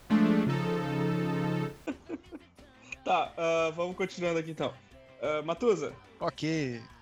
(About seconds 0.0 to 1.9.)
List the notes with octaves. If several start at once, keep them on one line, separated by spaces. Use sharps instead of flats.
F3 G#3 A3 D4
C#3 F3 D#4 A4